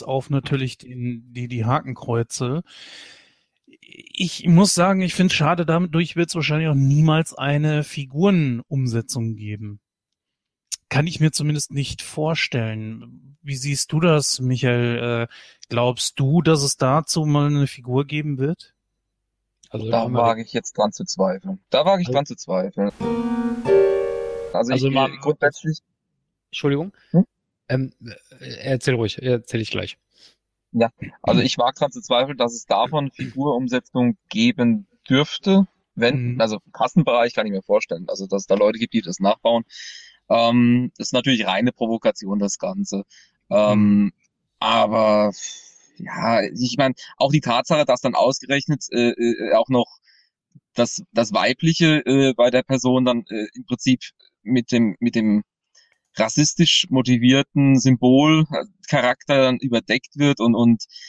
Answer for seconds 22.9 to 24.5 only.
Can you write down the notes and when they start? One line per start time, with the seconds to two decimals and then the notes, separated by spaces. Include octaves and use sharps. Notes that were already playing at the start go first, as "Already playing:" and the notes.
23.00 A#3 B3 A#4
23.65 G4 A#4 C#5 D5 A5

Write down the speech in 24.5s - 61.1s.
Also, also ich mal- grundsätzlich, Entschuldigung. Hm? Ähm, äh, erzähl ruhig, erzähl ich gleich. also ich wage dran zu zweifeln, dass es davon Figurumsetzung geben dürfte. Wenn, Mhm. also im Kassenbereich kann ich mir vorstellen, also dass es da Leute gibt, die das nachbauen. Ähm, das ist natürlich reine Provokation, das Ganze. Ähm, aber ja, ich meine, auch die Tatsache, dass dann ausgerechnet äh, äh, auch noch das, das Weibliche äh, bei der Person dann äh, im Prinzip mit dem, mit dem rassistisch motivierten Symbolcharakter dann überdeckt wird und, und